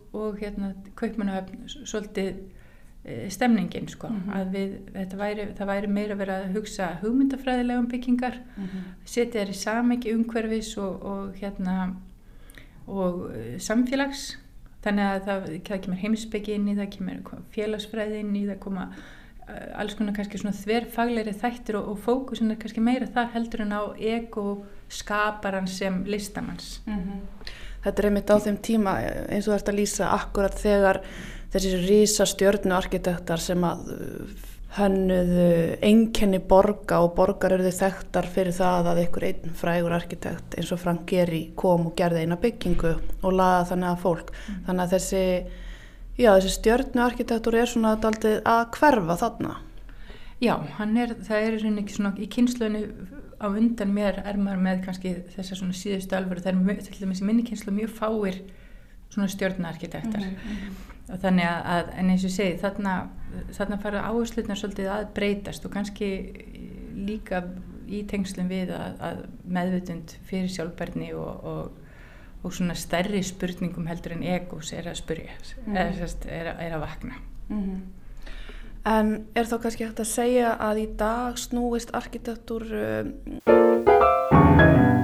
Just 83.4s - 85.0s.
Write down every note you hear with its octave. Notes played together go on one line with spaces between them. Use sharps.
A#3 F4 A4 C5 D5
G#4 B4 F5 G5
C5 E5 F5 D6 E6
D1 E2 G2 C#3 C#6
F#1 E3 D#5 G#6
G2 B2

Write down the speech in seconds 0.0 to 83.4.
og hérna Kaupmannahöfn svolítið stemningin sko, mm -hmm. að við, væri, það væri meira verið að hugsa hugmyndafræðilegum byggingar mm -hmm. setja þær í samengi umhverfis og, og hérna og e, samfélags þannig að það, það kemur heimsbyggi inn í það kemur félagsfræði inn í það koma Eh, alls konar kannski svona þverfagleiri þættir og, og fókusin er kannski meira þar heldur en á ego skaparan sem listamanns mm -hmm. Þetta er einmitt á þeim tíma eins og þetta lýsa akkurat þegar þessi rísa stjörnu arkitektar sem að hönnuðu einkenni borga og borgar eru þekktar fyrir það að einhver einn frægur arkitekt eins og Frank Gehry kom og gerði eina byggingu og laða þannig að fólk mm. þannig að þessi Já, þessi stjörnuarkitektur er svona að hverfa þarna. Já, er, það er ekki svona í kynslunni á undan mér er maður með kannski þessar svona síðustu alvöru, það er til dæmis í minni kynslu mjög fáir svona stjörnuarkitektar mm -hmm. Þannig að, en eins og segi, þarna, þarna fara áherslutnar svolítið að breytast og kannski líka í tengslum við að, að meðvutund fyrir sjálfbærni og, og og svona stærri spurningum heldur en egos er að spurja mm. er, er, er að vakna mm -hmm. En er þá kannski hægt að segja að í dag snúist arkitektur um,